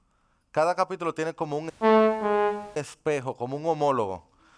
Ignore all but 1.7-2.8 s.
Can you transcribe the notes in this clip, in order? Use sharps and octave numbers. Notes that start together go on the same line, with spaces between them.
A3
G#3